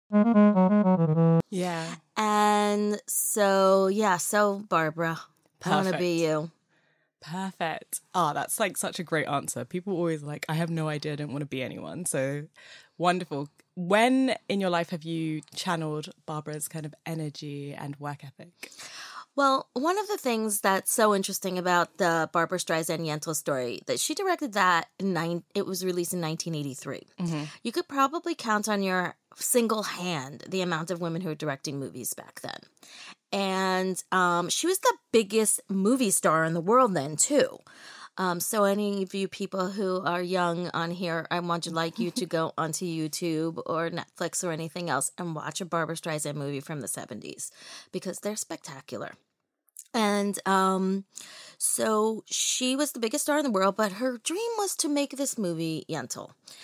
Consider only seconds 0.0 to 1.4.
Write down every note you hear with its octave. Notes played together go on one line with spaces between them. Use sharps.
G#3
A#3
G#3
F#3
G#3
F#3
E3
D#3
E3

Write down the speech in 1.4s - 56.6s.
Yeah. And so, yeah, so Barbra, I want to be you. Perfect. Ah, that's like such a great answer. People always like, I have no idea, I don't want to be anyone. So wonderful. When in your life have you channeled Barbra's kind of energy and work ethic? Well, one of the things that's so interesting about the Barbra Streisand Yentl story that she directed that nine. It was released in 1983. You could probably count on your single hand the amount of women who were directing movies back then, and um, she was the biggest movie star in the world then too. Um, so any of you people who are young on here, I want to like you to go onto YouTube or Netflix or anything else and watch a Barbra Streisand movie from the 70s because they're spectacular. And um, so she was the biggest star in the world, but her dream was to make this movie, Yentl.